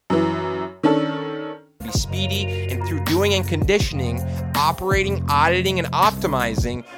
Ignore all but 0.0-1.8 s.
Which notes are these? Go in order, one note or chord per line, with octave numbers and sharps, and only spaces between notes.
F#2 E3
D#3 C#4 D4 A4